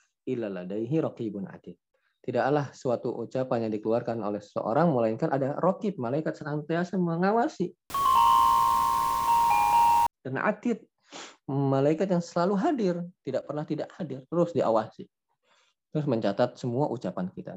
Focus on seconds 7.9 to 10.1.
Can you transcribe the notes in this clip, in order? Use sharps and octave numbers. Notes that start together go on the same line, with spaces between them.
C#6
C6
A#5
C6
A#5
G#5
A#5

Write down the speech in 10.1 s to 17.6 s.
dan atid malaikat yang selalu hadir, tidak pernah tidak hadir, terus diawasi. Terus mencatat semua ucapan kita.